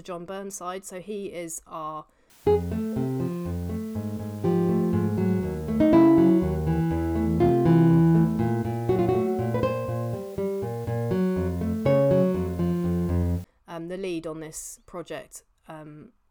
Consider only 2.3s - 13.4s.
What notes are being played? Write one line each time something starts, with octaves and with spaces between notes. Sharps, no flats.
F2 G#4
A3
C3
F3
F2
A3
G#2
G#2
F3 G4
A3
G#2
F#3
D#2
A3
D#4
C#3 E4
F#3
D#2
E3
E2
A3
C3 F4
E3
E2
A3
A#2
A#2
F#3 F#4
F4
F#4
A3
A#2
B4
A#2 C5
A#2
G3
G3
A#2
A#2
F#3
F2
A3
C#3 C#5
F#3
F2
F3
F2
F2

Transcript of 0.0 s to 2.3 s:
John Burnside. So he is our